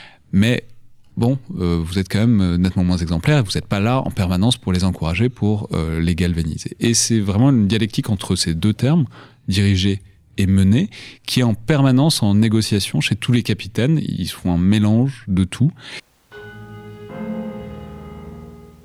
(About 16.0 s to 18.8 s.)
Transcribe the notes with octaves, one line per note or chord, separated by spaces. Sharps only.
A1 G#2 G#4 F#6
C#2 F3 A3 C5
A#1 D#2